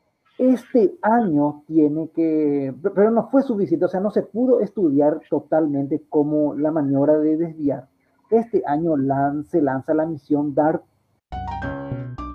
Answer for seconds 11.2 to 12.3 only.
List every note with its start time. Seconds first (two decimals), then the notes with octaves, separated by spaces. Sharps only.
11.32 C2 F#2 F#5
11.47 G5 A#5
11.62 C#2 C#4 G6
11.91 B2
12.18 B1 D4 D6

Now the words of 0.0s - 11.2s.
este año tiene que, pero no fue suficiente, o sea, no se pudo estudiar totalmente cómo la maniobra de desviar este año se lanza la misión DART.